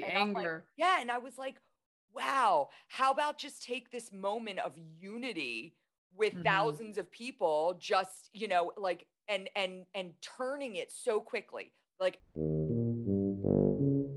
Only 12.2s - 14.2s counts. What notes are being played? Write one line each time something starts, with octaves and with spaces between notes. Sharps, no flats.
D#2
A#2
G2
G1
C#3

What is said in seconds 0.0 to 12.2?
The anger. Like, yeah. And I was like, wow, how about just take this moment of unity with mm-hmm. thousands of people just you know like and and and turning it so quickly like